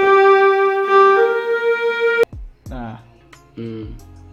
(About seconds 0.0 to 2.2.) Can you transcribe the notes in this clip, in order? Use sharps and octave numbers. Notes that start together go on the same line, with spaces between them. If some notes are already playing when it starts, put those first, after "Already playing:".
Already playing: G4
G4
A#4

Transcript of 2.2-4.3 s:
nah Hmm.